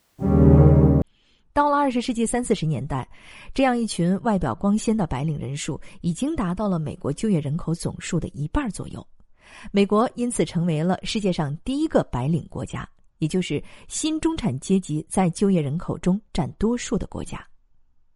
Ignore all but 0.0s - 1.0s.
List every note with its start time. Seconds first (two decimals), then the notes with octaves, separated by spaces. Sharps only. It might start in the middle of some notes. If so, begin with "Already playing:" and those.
0.21 D#2 C#3 G3
0.53 G3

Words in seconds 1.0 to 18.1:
到了二十世纪三四十年代，这样一群外表光鲜的白领人数已经达到了美国就业人口总数的一半左右。美国因此成为了世界上第一个白领国家，也就是新中产阶级在就业人口中占多数的国家。